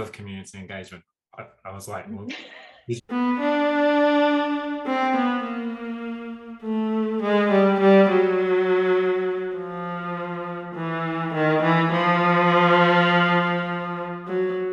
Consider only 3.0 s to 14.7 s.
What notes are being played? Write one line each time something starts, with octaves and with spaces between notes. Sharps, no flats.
B3
D4
C4
B3
A#3
A3
G#3
G3
G3
F#3
F3
E3
D#3
E3
F3
F#3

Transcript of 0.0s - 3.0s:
of community engagement i, I was like well, did